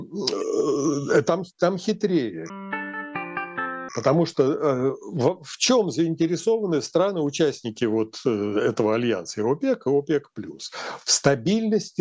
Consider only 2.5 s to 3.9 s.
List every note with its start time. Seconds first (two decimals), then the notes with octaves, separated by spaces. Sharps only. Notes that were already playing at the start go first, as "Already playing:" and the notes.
Already playing: G3
2.73 D4 A4
2.94 A4
3.15 F3 G4
3.37 G4
3.58 C4 A4